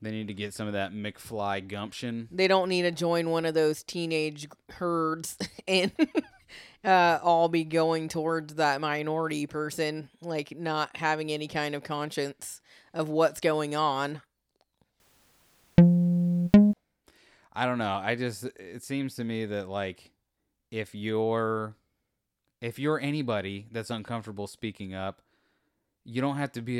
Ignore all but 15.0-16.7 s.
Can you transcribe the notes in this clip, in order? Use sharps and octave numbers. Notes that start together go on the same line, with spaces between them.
F3
G#3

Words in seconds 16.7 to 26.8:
I don't know. I just it seems to me that like if you're if you're anybody that's uncomfortable speaking up, you don't have to be